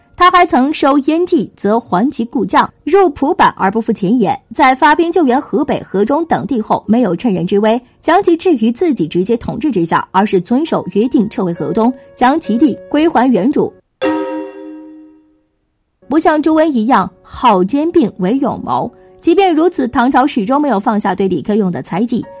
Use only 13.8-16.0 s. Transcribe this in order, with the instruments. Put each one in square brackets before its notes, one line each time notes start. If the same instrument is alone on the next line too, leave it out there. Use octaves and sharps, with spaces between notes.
[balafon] D#4 G4 C5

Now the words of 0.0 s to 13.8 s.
他还曾收燕骑，则还其故将，入蒲坂而不复前言。在发兵救援河北、河中等地后，没有趁人之危将其置于自己直接统治之下，而是遵守约定撤回河东，将其地归还原主。